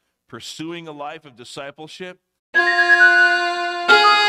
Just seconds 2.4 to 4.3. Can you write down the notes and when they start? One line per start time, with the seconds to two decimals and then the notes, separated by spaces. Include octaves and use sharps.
2.55 F4 G#6
2.66 A#6
2.78 G#6
2.89 G#6
3.00 F#6
3.88 G#4 F6
4.04 D#6